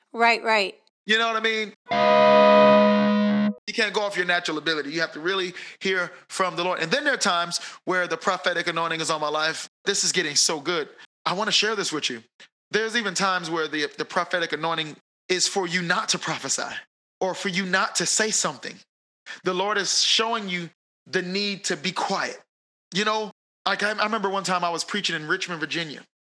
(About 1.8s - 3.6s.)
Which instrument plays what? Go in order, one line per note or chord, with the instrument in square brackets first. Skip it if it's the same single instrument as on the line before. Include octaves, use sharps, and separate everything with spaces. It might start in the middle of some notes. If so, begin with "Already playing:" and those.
[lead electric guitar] G#3 F5 [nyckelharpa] B4 D#5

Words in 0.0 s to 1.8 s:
Right, right. You know what I mean?